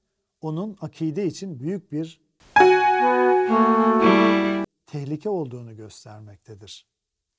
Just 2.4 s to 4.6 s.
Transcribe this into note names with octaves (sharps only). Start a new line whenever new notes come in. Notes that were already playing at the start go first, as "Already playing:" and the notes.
F#4 G#5
B3
A3 A#3
G3 E4